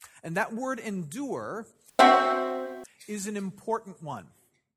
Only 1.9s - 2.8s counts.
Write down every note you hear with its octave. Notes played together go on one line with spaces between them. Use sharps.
C4 F#4 E5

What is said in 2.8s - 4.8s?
is an important one